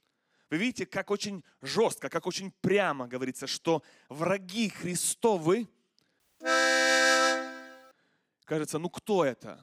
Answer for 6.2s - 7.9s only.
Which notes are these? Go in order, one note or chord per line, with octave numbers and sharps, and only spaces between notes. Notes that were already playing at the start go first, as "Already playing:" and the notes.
C4 E4